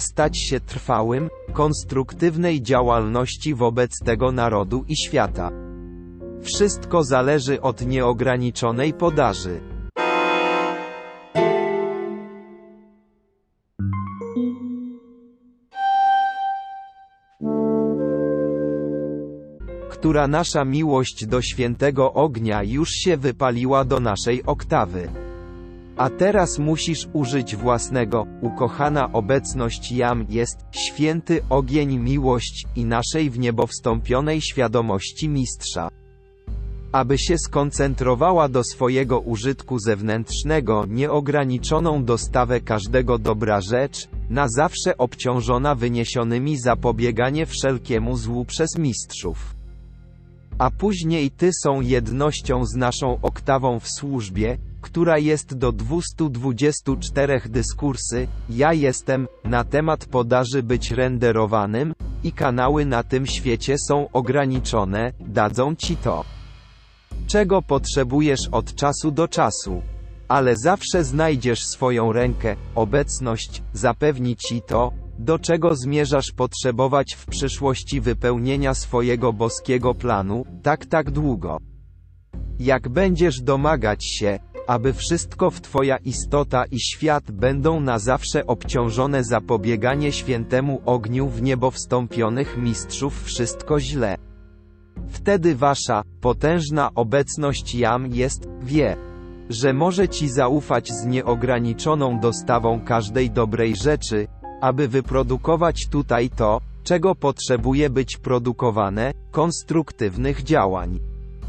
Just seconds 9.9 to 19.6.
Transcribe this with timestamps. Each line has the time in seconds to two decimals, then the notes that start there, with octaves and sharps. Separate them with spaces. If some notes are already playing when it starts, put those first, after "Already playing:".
9.96 F3 F#3 C4 D#4 A4 B4
11.35 G#3 F4 G4 A4 E5 F#5
13.79 G2
13.93 C6
14.07 C#6
14.21 A#4
14.36 B3
15.74 G5
17.41 D2 A3
17.97 C5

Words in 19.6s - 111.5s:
która nasza miłość do świętego ognia już się wypaliła do naszej oktawy. A teraz musisz użyć własnego, ukochana obecność jam jest, święty ogień miłość i naszej w niebo wstąpionej świadomości mistrza. Aby się skoncentrowała do swojego użytku zewnętrznego nieograniczoną dostawę każdego dobra rzecz, na zawsze obciążona wyniesionymi zapobieganie wszelkiemu złu przez mistrzów. A później ty są jednością z naszą oktawą w służbie, która jest do 224 dyskursy, ja jestem, na temat podaży być renderowanym, i kanały na tym świecie są ograniczone, dadzą ci to. Czego potrzebujesz od czasu do czasu. Ale zawsze znajdziesz swoją rękę, obecność, zapewni ci to, Do czego zmierzasz potrzebować w przyszłości wypełnienia swojego boskiego planu, tak tak długo. Jak będziesz domagać się, aby wszystko w Twoja istota i świat będą na zawsze obciążone zapobieganie świętemu ogniu w niebo wstąpionych mistrzów wszystko źle. Wtedy Wasza, potężna obecność Jam jest, wie, że może Ci zaufać z nieograniczoną dostawą każdej dobrej rzeczy, aby wyprodukować tutaj to, czego potrzebuje być produkowane, konstruktywnych działań